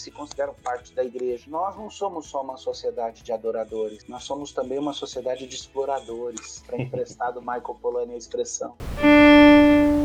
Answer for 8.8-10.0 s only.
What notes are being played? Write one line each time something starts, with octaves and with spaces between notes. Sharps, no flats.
D4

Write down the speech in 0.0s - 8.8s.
se consideram parte da igreja, nós não somos só uma sociedade de adoradores, nós somos também uma sociedade de exploradores, para emprestar do Michael Polanyi a expressão.